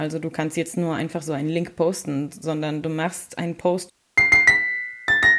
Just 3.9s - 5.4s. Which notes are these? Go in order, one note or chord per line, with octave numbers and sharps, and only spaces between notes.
C7
C7
B6
A6
A#6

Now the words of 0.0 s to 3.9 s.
Also du kannst jetzt nur einfach so einen Link posten, sondern du machst einen Post